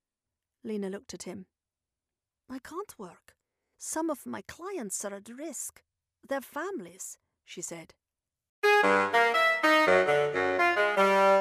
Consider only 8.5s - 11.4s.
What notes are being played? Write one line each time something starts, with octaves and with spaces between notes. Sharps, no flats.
G#4
G2
A#3
E5
D#4
F#2
D3
F#2
F4
G#3
G3